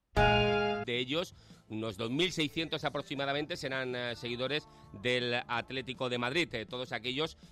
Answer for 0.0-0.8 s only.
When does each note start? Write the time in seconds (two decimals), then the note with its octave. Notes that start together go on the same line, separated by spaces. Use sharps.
0.17 A#2 G#3 F5 G#5 F6